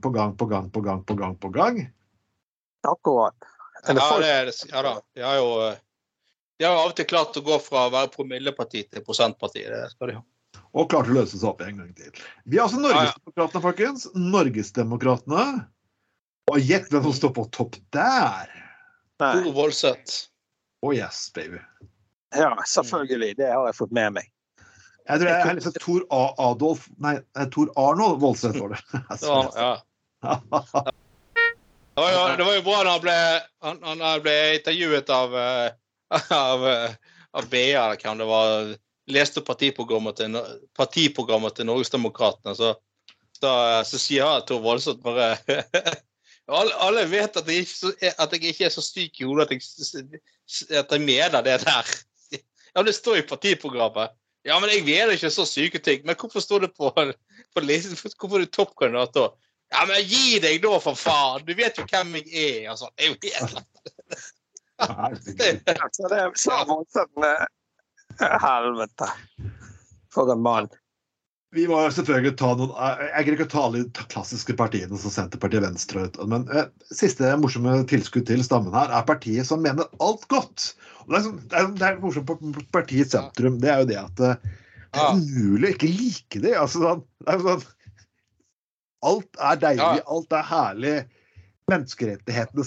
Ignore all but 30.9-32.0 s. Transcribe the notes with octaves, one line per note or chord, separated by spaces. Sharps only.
A#4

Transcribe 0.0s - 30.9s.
på gang på gang på gang på gang. på gang. Akkurat. Ja, det er, ja da. De har jo de har av og til klart å gå fra å være promilleparti til prosentparti. Det skal de ha og klarte å løse seg opp en gang til. Vi har altså Norgesdemokratene, folkens. Norgesdemokratene. Og gjett hvem som står på topp der! Tor Voldseth. Oh yes, baby. Ja, selvfølgelig. Det har jeg fått med meg. Jeg tror jeg er liksom Tor A. Adolf Nei, Tor Arnold Voldseth var det. ja, ja. Det